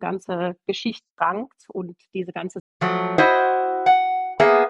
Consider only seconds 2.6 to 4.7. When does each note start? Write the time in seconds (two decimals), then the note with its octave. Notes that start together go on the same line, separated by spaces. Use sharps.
2.81 F3 F#3 A3
3.18 E4 F#4 C5 D#5
3.86 F#5
4.40 A#3 B3 G#4 E5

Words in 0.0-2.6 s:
ganze Geschichte rankt und diese ganze